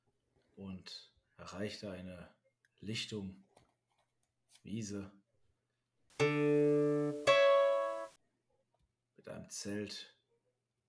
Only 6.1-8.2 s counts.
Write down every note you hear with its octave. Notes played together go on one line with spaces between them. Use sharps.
D3
E4 C#5